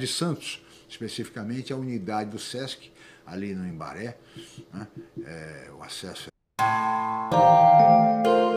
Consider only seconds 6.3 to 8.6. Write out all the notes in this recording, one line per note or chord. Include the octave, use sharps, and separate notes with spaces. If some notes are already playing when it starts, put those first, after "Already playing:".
A2 C6
D#3 E3 G4 C5 D5 F5 A#5
A3 G5
F4 A4 A#4 C5